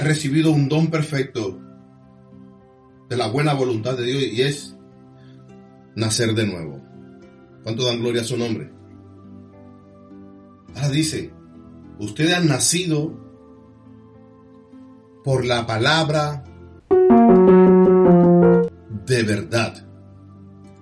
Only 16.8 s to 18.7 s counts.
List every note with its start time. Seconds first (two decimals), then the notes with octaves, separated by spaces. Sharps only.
16.91 F#4
17.10 A#3
17.29 F#3
17.47 F#3
17.66 F#3
17.86 F#3
18.05 F3
18.23 F3
18.42 A#4